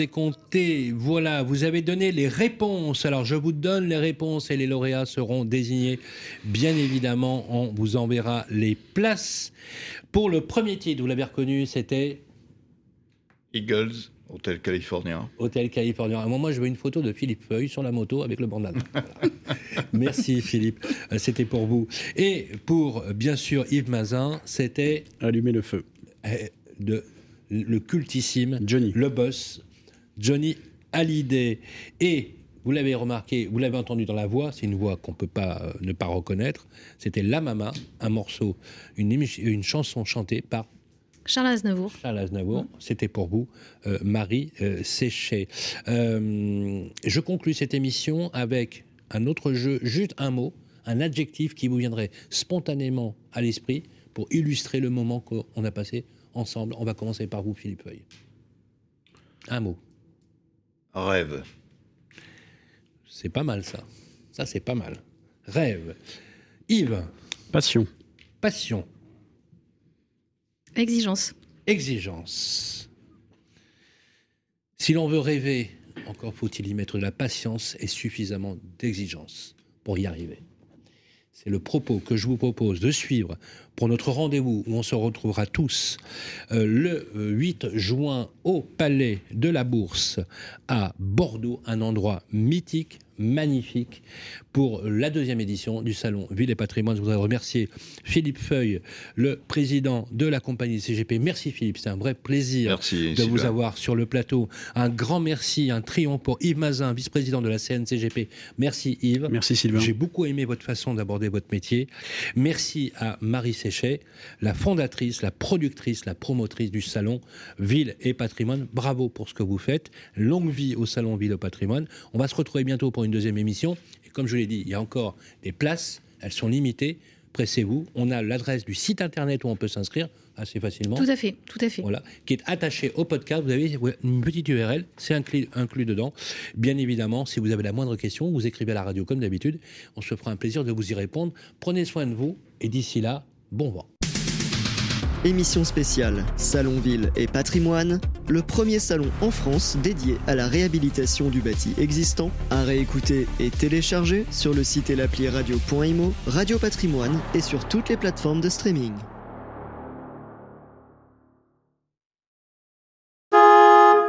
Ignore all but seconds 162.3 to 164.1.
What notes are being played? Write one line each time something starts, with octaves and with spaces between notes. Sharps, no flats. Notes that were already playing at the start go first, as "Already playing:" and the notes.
F4 G#4